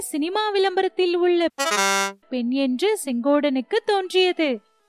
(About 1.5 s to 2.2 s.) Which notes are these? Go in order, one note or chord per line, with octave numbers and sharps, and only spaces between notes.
C#4
E4
G#3
G3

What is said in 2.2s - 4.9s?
பெண் என்று செங்கோடனுக்கு தோன்றியது.